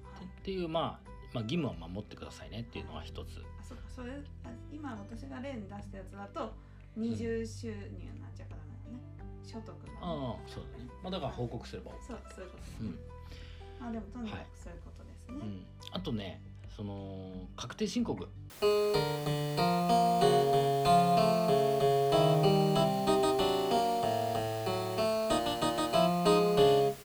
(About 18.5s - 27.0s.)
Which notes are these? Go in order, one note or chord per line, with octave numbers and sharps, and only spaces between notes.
G#3
D3 A#4
D3
F3 A#4
A#3
C#3 F#4
C#3
F3 F4
A3
C#3
C#3
D#3 E4
G3
C3 E4
C3 D#4
D#4
F#3 D4
A#3
A2
A2
F#3
A3
A#2 D#4
D4
A#2 D#4
D#4
F3 E4
G#3 D#4
C#3 D4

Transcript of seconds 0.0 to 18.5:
はい。っていうまあまあ義務は守ってくださいねっていうのは一つ。あそうか。それあ今私が例に出したやつだと二重収入になっちゃうからね。所得が。ね、ああそうだね。まあだから報告すればそうそういうことですね、うん。まあでもとにかはい。くそういうことですね、うん、あとねその確定申告こ